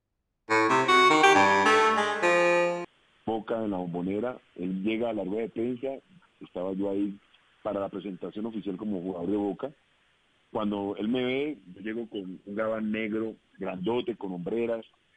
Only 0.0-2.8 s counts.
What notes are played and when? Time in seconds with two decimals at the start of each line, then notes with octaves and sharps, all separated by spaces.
0.50 A2
0.70 C3
0.89 F#4
1.10 D#3
1.23 G4
1.35 G2
1.66 A3
1.97 G#3
2.23 F3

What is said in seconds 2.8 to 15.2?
Boca en la bombonera. Él llega a la rueda de prensa, estaba yo ahí para la presentación oficial como jugador de Boca. Cuando él me ve, yo llego con un gabán negro, grandote, con hombreras,